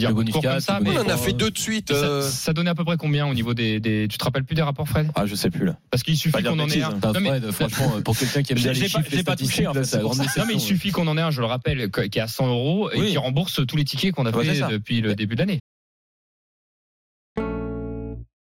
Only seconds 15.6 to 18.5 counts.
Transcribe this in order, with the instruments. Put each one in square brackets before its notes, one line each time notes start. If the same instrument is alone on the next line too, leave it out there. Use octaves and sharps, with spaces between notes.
[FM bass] A#1 [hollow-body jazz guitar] A3 C#4